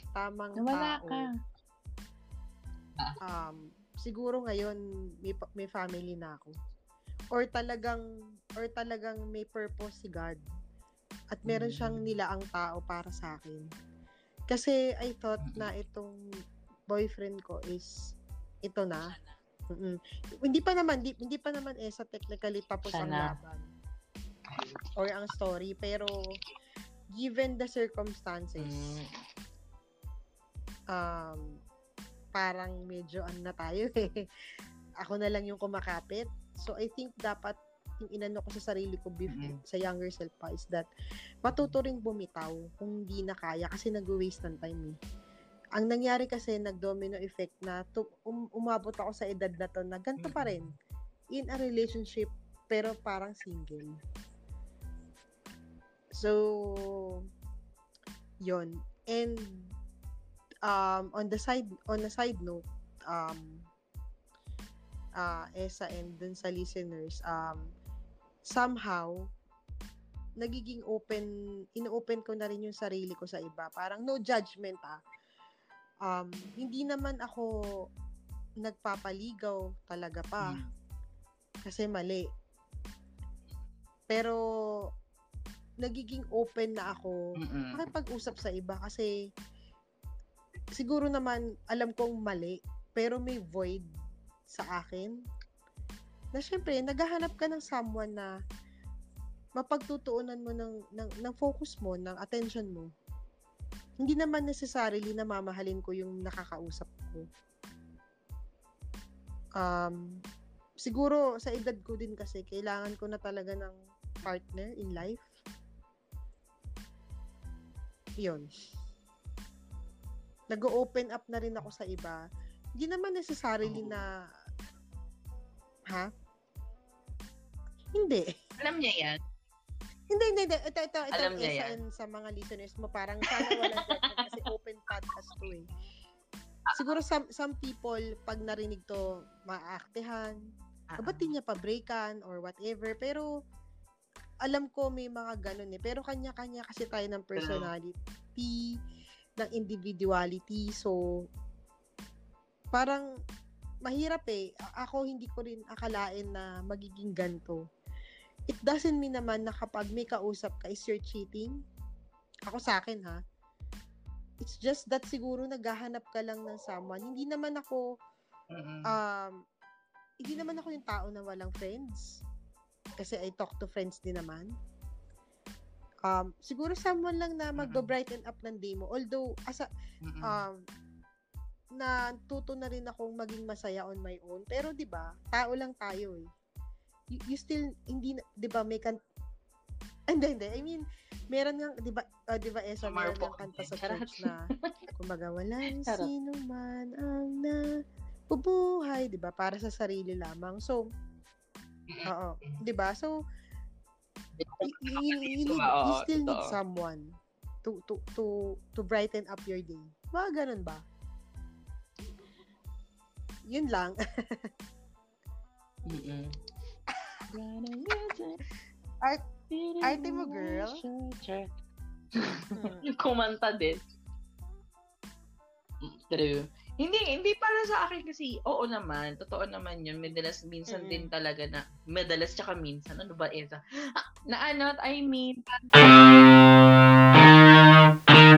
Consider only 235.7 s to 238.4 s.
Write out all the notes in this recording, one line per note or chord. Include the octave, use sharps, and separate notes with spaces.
D3
C3
D#3
D3
D#3